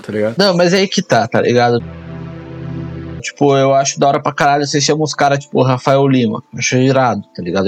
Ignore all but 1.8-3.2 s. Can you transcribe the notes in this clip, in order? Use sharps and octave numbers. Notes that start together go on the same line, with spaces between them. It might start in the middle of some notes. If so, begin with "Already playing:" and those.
Already playing: E2 C3 E3
E4
E4